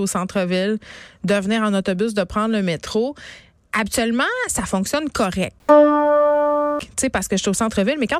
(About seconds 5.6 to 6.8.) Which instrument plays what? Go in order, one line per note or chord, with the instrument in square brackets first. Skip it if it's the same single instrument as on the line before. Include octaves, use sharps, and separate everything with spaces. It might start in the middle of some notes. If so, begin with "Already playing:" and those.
[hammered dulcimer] D4